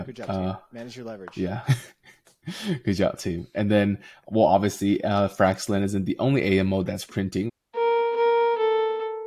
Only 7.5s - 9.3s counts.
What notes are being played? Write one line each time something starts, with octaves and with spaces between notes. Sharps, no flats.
A#4
A#4
A4